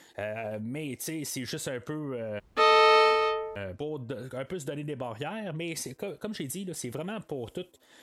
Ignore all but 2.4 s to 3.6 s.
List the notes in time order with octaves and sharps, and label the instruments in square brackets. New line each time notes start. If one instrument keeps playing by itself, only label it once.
[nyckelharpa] A4 D#5